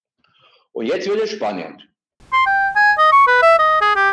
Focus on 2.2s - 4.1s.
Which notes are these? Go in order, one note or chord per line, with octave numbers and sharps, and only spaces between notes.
C6
G5
G#5
D#5
C#6
B4
E5
D#5
G#4
G4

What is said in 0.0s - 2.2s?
Und jetzt wird es spannend.